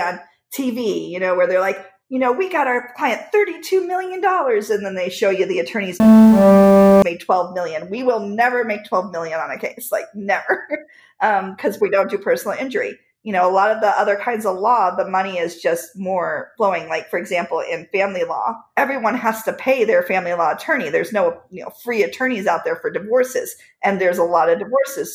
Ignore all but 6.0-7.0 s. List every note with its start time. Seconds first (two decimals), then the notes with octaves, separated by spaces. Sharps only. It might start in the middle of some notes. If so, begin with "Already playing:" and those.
Already playing: A3
6.33 G3